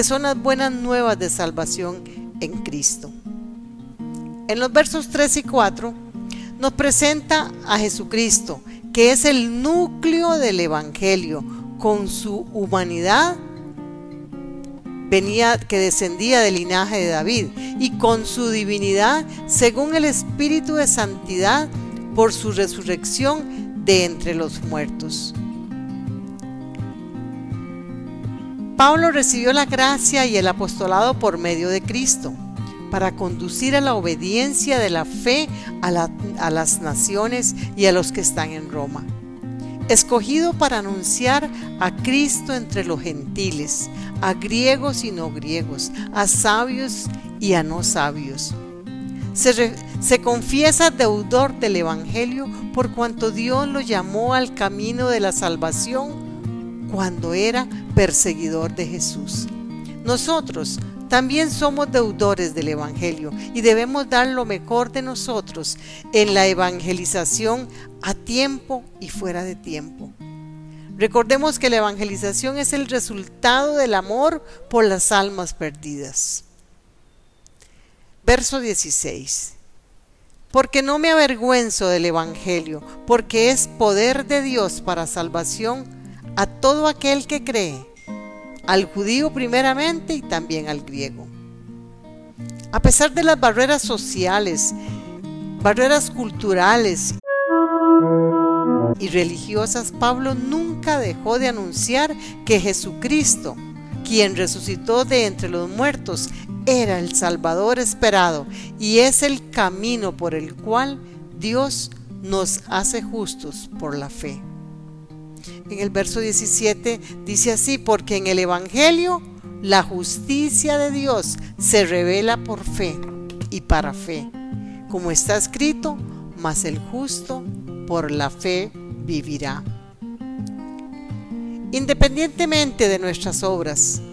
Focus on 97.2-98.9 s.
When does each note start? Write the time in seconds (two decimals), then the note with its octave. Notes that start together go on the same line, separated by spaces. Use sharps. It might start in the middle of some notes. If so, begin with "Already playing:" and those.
97.26 C#5
97.49 E4
97.66 E4
97.79 E4
98.01 E3
98.31 E4
98.66 B3
98.78 A#2